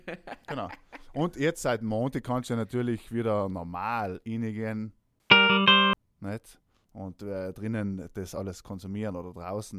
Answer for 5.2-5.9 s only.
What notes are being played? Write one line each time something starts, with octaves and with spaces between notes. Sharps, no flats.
G3 A#4
G3
G3 C5